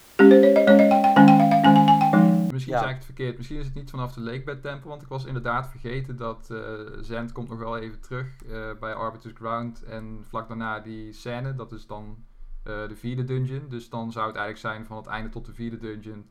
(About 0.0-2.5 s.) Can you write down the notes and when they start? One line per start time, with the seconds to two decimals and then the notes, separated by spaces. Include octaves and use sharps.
0.19 G#3 C#4 G4
0.31 C5
0.43 C#5
0.56 D#5
0.67 G#3 C#4 C#5
0.79 D#5
0.91 G5
1.04 G5
1.16 D#3 G#3 C#4 G#5
1.28 G5
1.40 F5
1.51 F5
1.64 D#3 G#3 C#4 G#5
1.76 G#5
1.88 G#5
2.01 G5
2.13 F3 G#3 D#4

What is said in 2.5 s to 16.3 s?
Misschien Ja. zeg ik het verkeerd. Misschien is het niet vanaf de Lakebed Tempel. Want ik was inderdaad vergeten dat eh Zend komt nog wel even terug bij Arbiter's Ground. En vlak daarna die scène. Dat is dan de vierde dungeon. Dus dan zou het eigenlijk zijn van het einde tot de vierde dungeon.